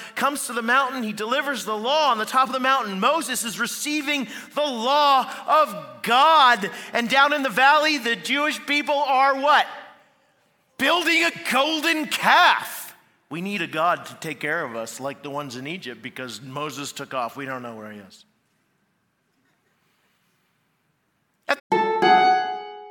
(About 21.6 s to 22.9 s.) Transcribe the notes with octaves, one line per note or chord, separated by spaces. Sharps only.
A4
G#4 F#5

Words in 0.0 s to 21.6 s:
comes to the mountain. He delivers the law on the top of the mountain. Moses is receiving the law of God. And down in the valley, the Jewish people are what? Building a golden calf. We need a God to take care of us like the ones in Egypt because Moses took off. We don't know where he is. At